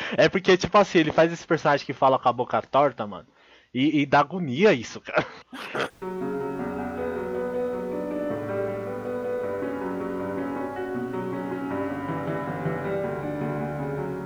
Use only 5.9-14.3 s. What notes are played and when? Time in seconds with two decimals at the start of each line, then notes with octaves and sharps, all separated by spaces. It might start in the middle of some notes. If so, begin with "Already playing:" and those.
6.02 F#3
6.21 C#3
6.40 F#3
6.59 E2
6.78 E2
6.97 B3
7.16 F#3
7.35 B3
7.54 B3
7.73 F#3
7.92 D4
8.11 D4
8.30 A2
8.48 G3
8.67 G3
8.86 B3
9.05 B3
9.24 B3
9.43 G2
9.62 C#4
9.81 F#3
10.00 F#3
10.19 G2
10.37 C#4
10.56 C#4
10.76 F#4
10.94 B2
11.13 F#3
11.32 C#4
11.51 C#4
11.70 G2
11.90 G1
12.08 E3
12.27 E3
12.47 G1
12.65 E3
12.84 G3
13.03 D2
13.22 D4
13.41 D2
13.60 D2
13.78 C#3
13.97 F#3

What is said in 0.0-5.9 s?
É porque, tipo assim, ele faz esse personagem que fala com a boca torta, mano. E, e dá agonia isso, cara.